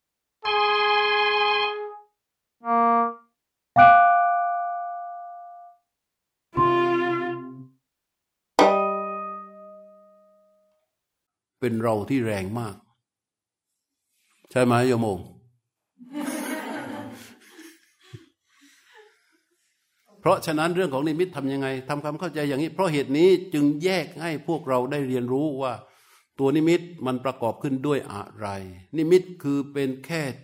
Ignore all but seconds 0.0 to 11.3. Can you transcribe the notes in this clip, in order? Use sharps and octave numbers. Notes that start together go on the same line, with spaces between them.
G#4 G#5 C6
A#3
F5 G5 D6 F#6 D7
C3 F4 C6
G3 D#5